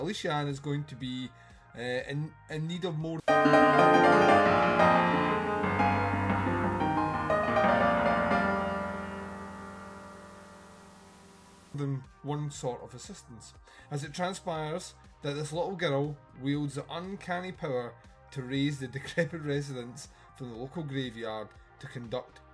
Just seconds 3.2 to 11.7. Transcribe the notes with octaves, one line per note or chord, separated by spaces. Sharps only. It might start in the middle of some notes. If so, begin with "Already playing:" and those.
D3 D#5 G5
D3
D#5 G5
D3
F5
F3 D#5 G5
F3 G5
D5 F5
G#3
G5
G#2 D5 F5
A#1
A#1
F2 D#5 G5
F2
D3
G#3
G#3
G1
G2 F5 G#5
G2
G2
C2
F3
C2
D#3 G5 A#5
D#3 G#5 C6
D#2
G#3 D#5
D#5
A#2
D#5 G5
C2 D5 F5
F2 D5 F5
F1
D5 F5
F1
G3 D5 F5